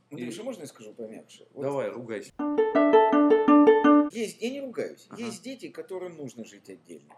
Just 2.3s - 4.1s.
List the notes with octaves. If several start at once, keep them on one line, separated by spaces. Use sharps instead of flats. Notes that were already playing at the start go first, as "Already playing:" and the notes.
D4
A4
D4 E5
A4
D4
A4
D4
A4
D4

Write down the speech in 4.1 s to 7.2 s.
Есть, я не ругаюсь. Ага. Есть дети, которым нужно жить отдельно.